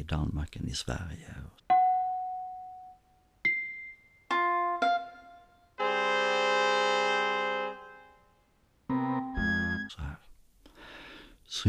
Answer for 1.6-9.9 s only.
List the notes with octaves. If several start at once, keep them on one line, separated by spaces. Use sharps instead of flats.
F#5
C7
F4
F5
G3 C4 G#4 C5
C3 B3 C4 A#4
F2 G#3 G#6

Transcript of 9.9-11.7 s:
så här. Så